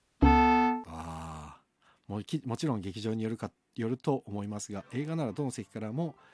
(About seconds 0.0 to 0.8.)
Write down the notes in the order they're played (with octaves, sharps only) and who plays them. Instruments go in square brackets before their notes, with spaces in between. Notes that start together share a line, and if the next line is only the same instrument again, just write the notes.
[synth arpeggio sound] C#2 [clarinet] B3 [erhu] A4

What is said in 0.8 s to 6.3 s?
ああ。ももちろん劇場によるか、よると思いますが、映画ならどの席からも